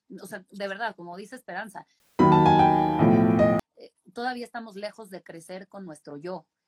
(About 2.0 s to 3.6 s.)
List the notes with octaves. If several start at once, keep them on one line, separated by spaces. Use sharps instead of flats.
D#2 D#3 F#3 B5
A5
G#5
G5
B1 A2 F3
D#5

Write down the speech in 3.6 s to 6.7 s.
eh, todavía estamos lejos de crecer con nuestro yo,